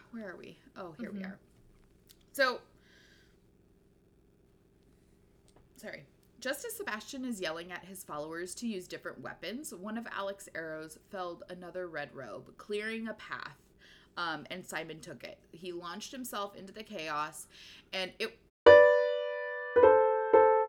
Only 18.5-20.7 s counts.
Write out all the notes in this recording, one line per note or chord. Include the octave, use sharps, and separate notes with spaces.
B4 D5
B4
A4 C5
A4 C5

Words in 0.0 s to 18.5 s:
Where are we? Oh, here we are. So, sorry. Just as Sebastian is yelling at his followers to use different weapons, one of Alec's arrows felled another red robe, clearing a path. Um, and Simon took it. He launched himself into the chaos, and it.